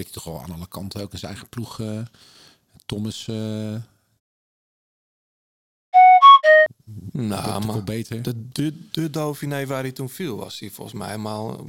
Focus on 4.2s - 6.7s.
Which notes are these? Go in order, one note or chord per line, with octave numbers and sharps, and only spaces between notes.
F#5
C#6
D#5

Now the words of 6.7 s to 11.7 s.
Nou, maar beter. de, de, de Dauphiné waar hij toen viel, was hij volgens mij helemaal